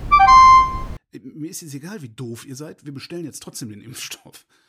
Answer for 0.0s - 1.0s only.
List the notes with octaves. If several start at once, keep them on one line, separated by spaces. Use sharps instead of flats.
D6
G5
C6